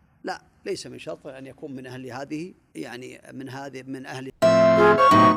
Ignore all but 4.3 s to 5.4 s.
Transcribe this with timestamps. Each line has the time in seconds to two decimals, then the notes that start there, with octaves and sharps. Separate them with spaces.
4.42 A2 F3 C4 E5
4.77 F4 G#4
4.98 C5 C#5 F5 C#6
5.11 A2 C3 F#3 B3 D#4